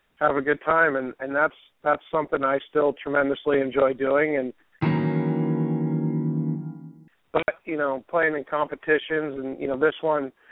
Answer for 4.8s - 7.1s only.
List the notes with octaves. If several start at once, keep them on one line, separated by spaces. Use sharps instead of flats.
D#3 E3 F#3 A#3 C#4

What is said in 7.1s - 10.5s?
but you know playing in competitions and you know this one